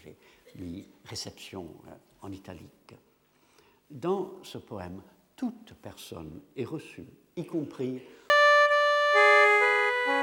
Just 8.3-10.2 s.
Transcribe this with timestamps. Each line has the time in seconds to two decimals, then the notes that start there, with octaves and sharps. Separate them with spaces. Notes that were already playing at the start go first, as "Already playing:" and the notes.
Already playing: D5
8.70 D5
9.15 G#4
9.61 B4
10.07 C#4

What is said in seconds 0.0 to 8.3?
j'ai mis réception euh, en italique. Dans ce poème, toute personne est reçue, y compris